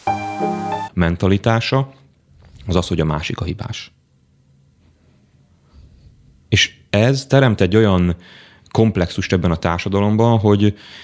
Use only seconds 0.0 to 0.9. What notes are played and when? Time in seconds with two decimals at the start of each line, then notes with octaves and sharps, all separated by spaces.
0.07 G#2 G5
0.40 F3 G#3
0.72 A5